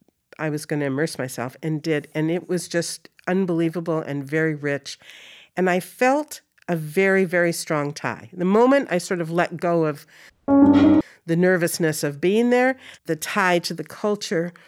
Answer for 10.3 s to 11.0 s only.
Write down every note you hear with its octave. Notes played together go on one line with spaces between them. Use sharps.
C#4
G2 D4
D#4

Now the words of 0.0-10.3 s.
I was going to immerse myself and did. And it was just unbelievable and very rich. And I felt a very, very strong tie. The moment I sort of let go of